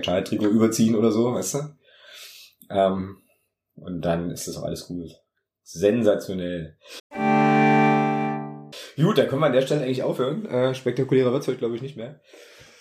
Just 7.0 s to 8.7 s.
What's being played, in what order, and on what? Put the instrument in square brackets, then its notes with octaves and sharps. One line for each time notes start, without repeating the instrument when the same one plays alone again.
[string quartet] D3 A3 D4 G4